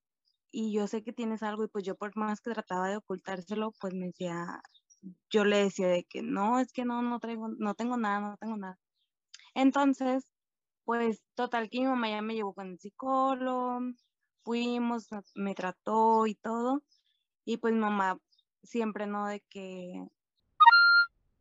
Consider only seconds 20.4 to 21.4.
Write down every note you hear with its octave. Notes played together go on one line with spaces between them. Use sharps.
D#6
A#5
F6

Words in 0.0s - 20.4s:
y yo sé que tienes algo y pues yo por más que trataba de ocultárselo, pues me decía, yo le decía de que no, es que no, no traigo, no tengo nada, no tengo nada. Entonces, pues total que mi mamá ya me llevó con el psicólogo, fuimos, me trató y todo. Y pues mamá siempre, ¿no? De que